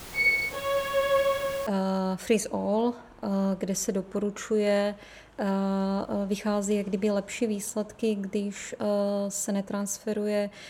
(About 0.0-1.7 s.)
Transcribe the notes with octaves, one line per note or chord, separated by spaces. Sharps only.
C#7
C#5